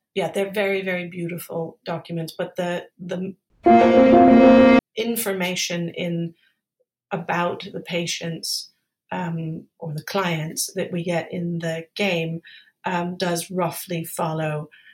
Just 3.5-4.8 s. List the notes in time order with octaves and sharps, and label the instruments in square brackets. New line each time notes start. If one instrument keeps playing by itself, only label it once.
[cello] A#3 [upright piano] F4
[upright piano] C5
C4
F4
[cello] A#3 [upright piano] C5
[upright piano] C4
C4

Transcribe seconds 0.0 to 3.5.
Yeah, they're very very beautiful documents, but the the